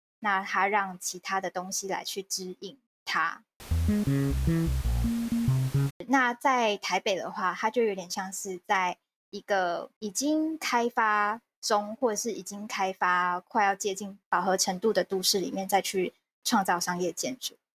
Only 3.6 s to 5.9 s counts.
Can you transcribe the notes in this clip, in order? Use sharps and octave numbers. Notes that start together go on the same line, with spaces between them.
E2
G#3
C#3
C2
E3
C2
A#1
A#3
A#3
C3
C#3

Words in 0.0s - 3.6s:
那他让其他的东西来去指引他。